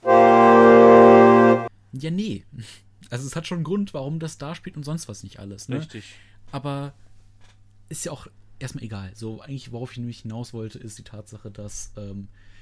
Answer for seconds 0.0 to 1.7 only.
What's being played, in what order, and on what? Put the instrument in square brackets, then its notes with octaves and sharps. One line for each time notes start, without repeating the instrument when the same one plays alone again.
[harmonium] A#2 A#3 G4 C5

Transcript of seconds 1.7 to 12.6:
ja, nee. Also es hat schon einen Grund, warum das da spielt und sonst was nicht alles. Ne? Richtig. Aber ist ja auch erstmal egal. So, eigentlich, worauf ich nämlich hinaus wollte, ist die Tatsache, dass ähm,